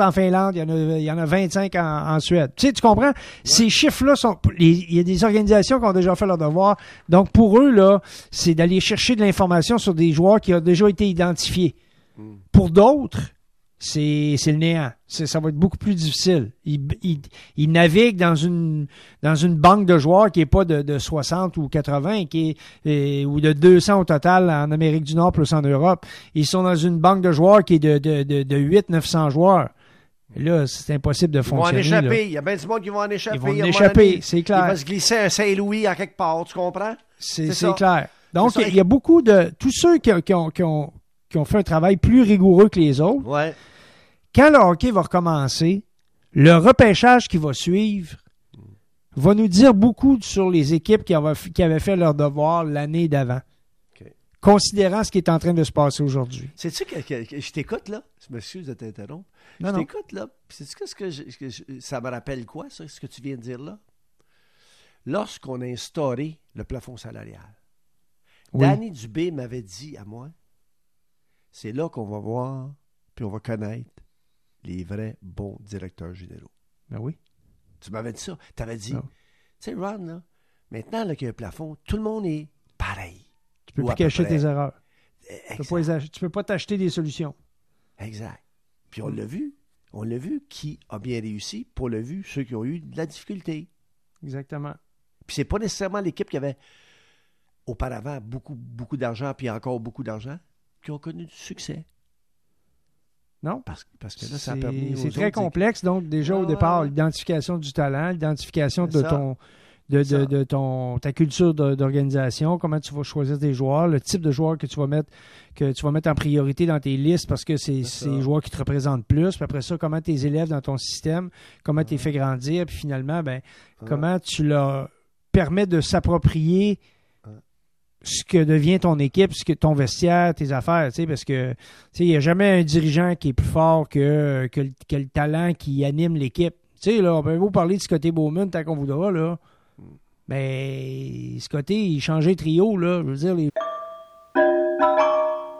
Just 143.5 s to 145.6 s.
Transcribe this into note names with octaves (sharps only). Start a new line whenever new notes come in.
E5 D6
C#4 F4 D5 D#5
C#4 D#5 B5 E6
D#5 G#5 A#5 C#6 D6